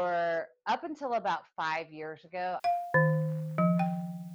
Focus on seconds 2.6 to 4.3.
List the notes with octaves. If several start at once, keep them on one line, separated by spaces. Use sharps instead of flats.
F5
D#3
F3
G5